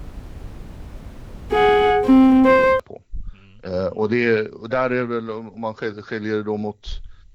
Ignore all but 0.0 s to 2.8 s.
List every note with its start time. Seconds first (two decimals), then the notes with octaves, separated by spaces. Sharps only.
1.52 G#4 F#5
2.05 C4
2.45 C5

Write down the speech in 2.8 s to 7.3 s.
på. Mm. Eh, och, det, och där är det väl, om man skiljer då mot